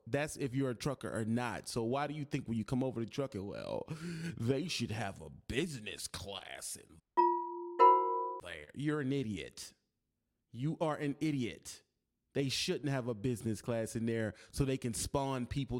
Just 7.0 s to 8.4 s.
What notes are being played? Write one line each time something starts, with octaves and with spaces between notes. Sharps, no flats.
F4 A#5
E4 F#4 A#4 C5 F#5 B5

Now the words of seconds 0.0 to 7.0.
That's if you're a trucker or not. So why do you think when you come over to trucking, well, they should have a business class in